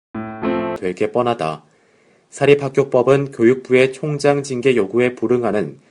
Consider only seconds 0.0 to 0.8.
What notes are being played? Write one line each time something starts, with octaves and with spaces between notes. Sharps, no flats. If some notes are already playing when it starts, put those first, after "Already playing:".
A2
F3 A3 C4